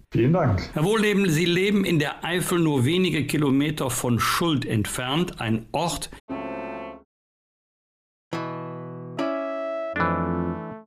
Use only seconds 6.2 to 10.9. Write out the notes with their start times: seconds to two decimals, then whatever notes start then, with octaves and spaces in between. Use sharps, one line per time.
6.30 C#2 F3 F#3 A3 C4
8.33 B2 E3
9.19 C#4 E4 D5 E5
9.96 F2 E3 A3 D4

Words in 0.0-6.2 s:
Vielen Dank. Herr Wohleben, Sie leben in der Eifel nur wenige Kilometer von Schuld entfernt, ein Ort,